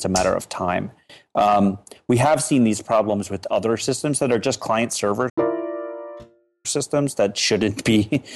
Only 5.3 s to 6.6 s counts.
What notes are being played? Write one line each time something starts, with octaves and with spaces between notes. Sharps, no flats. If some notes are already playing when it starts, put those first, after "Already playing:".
E4 F4 A#4 D5 E5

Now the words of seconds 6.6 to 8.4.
systems that shouldn't be